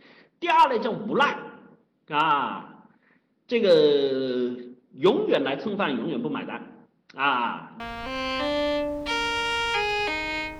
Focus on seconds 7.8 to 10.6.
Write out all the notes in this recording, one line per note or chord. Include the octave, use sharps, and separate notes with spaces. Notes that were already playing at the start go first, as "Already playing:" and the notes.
Already playing: A#3
C4
D4
A#4
G#4
D#4